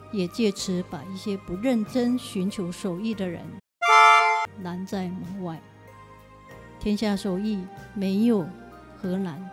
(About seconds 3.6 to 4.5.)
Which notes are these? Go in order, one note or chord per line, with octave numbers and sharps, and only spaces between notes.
A4 F5 C6 D6